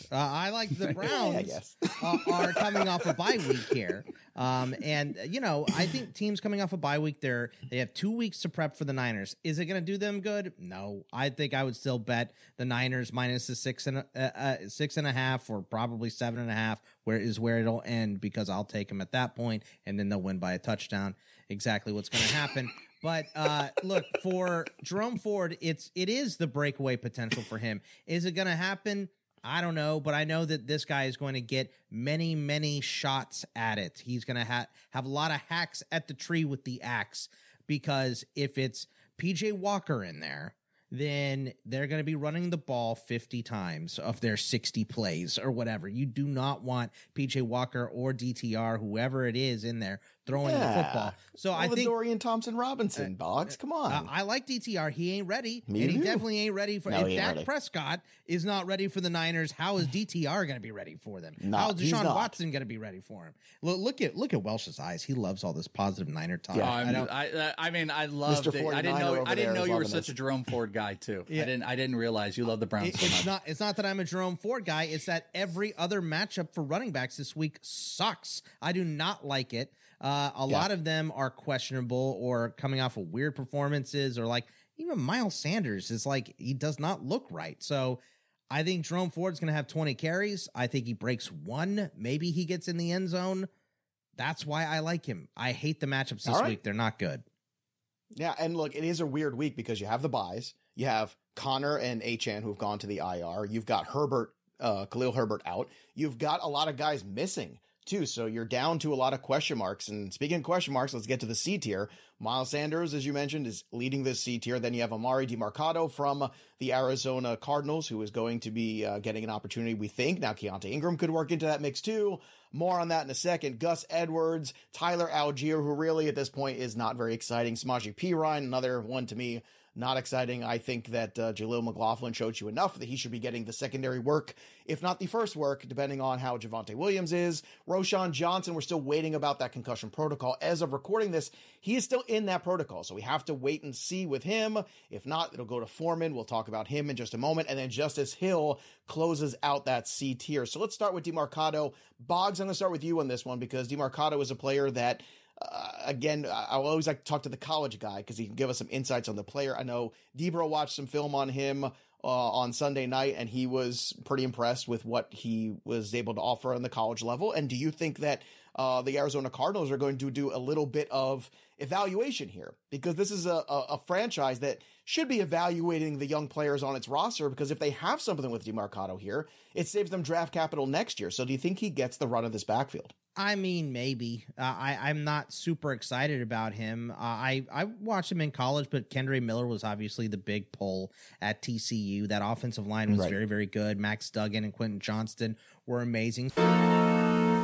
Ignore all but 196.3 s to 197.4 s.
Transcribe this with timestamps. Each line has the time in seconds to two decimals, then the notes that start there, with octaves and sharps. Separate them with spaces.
196.37 F3 A#3 D#4 F#4 A4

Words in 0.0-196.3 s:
Uh, I like the Browns uh, are coming off a bye week here, um, and you know I think teams coming off a bye week, they're they have two weeks to prep for the Niners. Is it going to do them good? No, I think I would still bet the Niners minus the six and uh, uh, six and a half, or probably seven and a half, where is where it'll end because I'll take them at that point, and then they'll win by a touchdown. Exactly what's going to happen. But uh, look for Jerome Ford, it's it is the breakaway potential for him. Is it going to happen? I don't know, but I know that this guy is going to get many, many shots at it. He's going to ha- have a lot of hacks at the tree with the axe because if it's PJ Walker in there, then they're going to be running the ball 50 times of their 60 plays or whatever. You do not want PJ Walker or DTR, whoever it is in there, throwing Yeah. the football. So All I the think Dorian Thompson Robinson, Boggs. Come on. uh, I like DTR. He ain't ready, Me and he too. definitely ain't ready for. No, if Dak ready. Prescott is not ready for the Niners, how is DTR going to be ready for them? No, how is he's Deshaun. Watson going to be ready for him? Look, look at look at Welsh's eyes. He loves all this positive Niner talk. Yeah. I I'm- don't. I, I, I mean, I love. It. I didn't know. I didn't know you were such this. a Jerome Ford guy too. Yeah. I didn't. I didn't realize you love the Browns It- so it's not. It's not that I'm a Jerome Ford guy. It's that every other matchup for running backs this week sucks. I do not like it. Uh, a Yeah. lot of them are questionable or coming off of weird performances, or like even Miles Sanders is like he does not look right. So I think Jerome Ford's going to have 20 carries. I think he breaks one. Maybe he gets in the end zone. That's why I like him. I hate the matchups this right. week. They're not good. Yeah, and look, it is a weird week because you have the buys. You have Conner and Achane who've gone to the IR. You've got Herbert, uh, Khalil Herbert out. You've got a lot of guys missing too. So you're down to a lot of question marks. And speaking of question marks, let's get to the C tier. Miles Sanders, as you mentioned, is leading this C tier. Then you have Emari Demercado from the Arizona Cardinals, who is going to be uh, getting an opportunity, we think. Now, Keaontay Ingram could work into that mix too. More on that in a second. Gus Edwards, Tyler Allgeier, who really at this point is not very exciting. Samaje Perine, another one to me, not exciting. I think that uh, Jaleel McLaughlin showed you enough that he should be getting the secondary work, if not the first work, depending on how Javonte Williams is. Roschon Johnson, we're still waiting about that concussion protocol. As of recording this, he is still in that protocol, so we have to wait and see with him. If not, it'll go to Foreman. We'll talk about him in just a moment. And then Justice Hill closes out that C tier. So let's start with Demercado. Boggs, I'm going to start with you on this one because Demercado is a player that uh, again, I I always like to talk to the college guy because he can give us some insights on the player. I know Debro watched some film on him uh, on Sunday night, and he was pretty impressed with what he was able to offer on the college level. And do you think that uh, the Arizona Cardinals are going to do a little bit of evaluation here? Because this is a, a, a franchise that should be evaluating the young players on its roster. Because if they have something with Demercado here, it saves them draft capital next year. So do you think he gets the run of this backfield? I mean, maybe. Uh, I I'm not super excited about him. Uh, I I watched him in college, but Kendre Miller was obviously the big pull at TCU. That offensive line was Right. very very good. Max Duggan and Quentin Johnston were amazing.